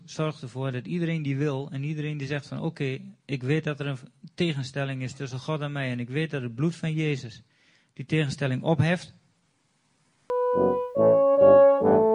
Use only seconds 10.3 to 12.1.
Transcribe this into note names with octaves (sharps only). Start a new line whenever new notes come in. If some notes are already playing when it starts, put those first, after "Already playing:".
Already playing: B4
F#1 F#2 E3 G3 B3
A1 A2 E3 A3 C#4 C#5
G1 G2 D3 C#4 C#5
A1 G2 E3 G3 A3 B3 A4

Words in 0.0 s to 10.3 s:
zorgt ervoor dat iedereen die wil en iedereen die zegt van oké, ik weet dat er een tegenstelling is tussen God en mij en ik weet dat het bloed van Jezus die tegenstelling opheft,